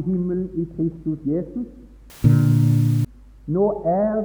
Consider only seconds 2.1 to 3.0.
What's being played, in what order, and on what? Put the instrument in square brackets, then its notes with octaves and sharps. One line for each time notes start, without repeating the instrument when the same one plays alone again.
[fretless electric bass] A#2 D3